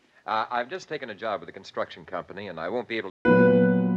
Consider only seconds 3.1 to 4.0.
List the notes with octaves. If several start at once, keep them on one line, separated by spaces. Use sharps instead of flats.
A#2 F#3 B3 F4 B4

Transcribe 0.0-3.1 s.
Uh, I've just taken a job with a construction company, and I won't be able